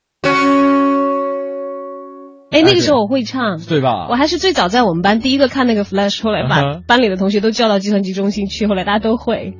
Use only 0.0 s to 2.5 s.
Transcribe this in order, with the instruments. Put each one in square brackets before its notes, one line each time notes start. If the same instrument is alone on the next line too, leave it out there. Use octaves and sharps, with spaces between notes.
[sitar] C#4 F#4